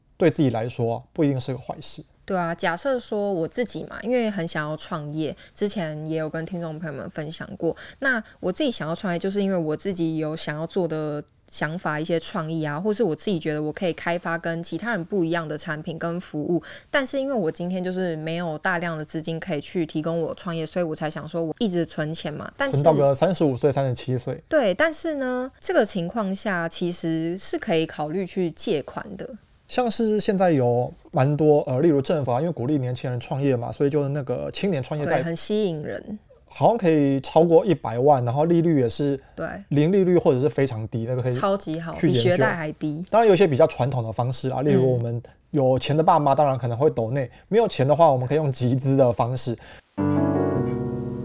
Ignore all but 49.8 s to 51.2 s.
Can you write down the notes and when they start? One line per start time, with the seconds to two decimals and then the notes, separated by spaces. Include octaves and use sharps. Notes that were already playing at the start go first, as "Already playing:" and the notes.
49.98 G2 D3 D4
50.16 C#4 E4
50.35 F#4 A#4
50.54 C#2 B2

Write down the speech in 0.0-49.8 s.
对自己来说不一定是个坏事。对啊，假设说我自己嘛，因为很想要创业，之前也有跟听众朋友们分享过。那我自己想要创业，就是因为我自己有想要做的想法，一些创意啊，或是我自己觉得我可以开发跟其他人不一样的产品跟服务。但是因为我今天就是没有大量的资金可以去提供我创业，所以我才想说我一直存钱嘛。但是存到个三十五岁、三十七岁。对，但是呢，这个情况下其实是可以考虑去借款的。像是现在有蛮多呃，例如政府啊，因为鼓励年轻人创业嘛，所以就是那个青年创业贷很吸引人，好像可以超过一百万，然后利率也是对零利率或者是非常低，那个可以超级好，比学贷还低。当然有一些比较传统的方式啊，例如我们有钱的爸妈，当然可能会抖内；没有钱的话，我们可以用集资的方式。